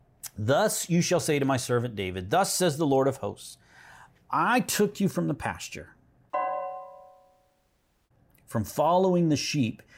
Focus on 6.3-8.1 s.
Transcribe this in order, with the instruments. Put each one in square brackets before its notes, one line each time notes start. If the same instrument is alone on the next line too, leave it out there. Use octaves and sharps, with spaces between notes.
[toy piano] C#5 D5 F#5 B5 C6